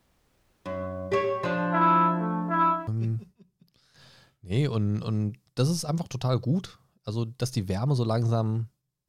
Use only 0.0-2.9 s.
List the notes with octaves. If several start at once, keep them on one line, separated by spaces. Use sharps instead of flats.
F#2
G4 C#5
F3 D4
E4
A3
E4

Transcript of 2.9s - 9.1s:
Ähm, nee, und, und das ist einfach total gut. Also, dass die Wärme so langsam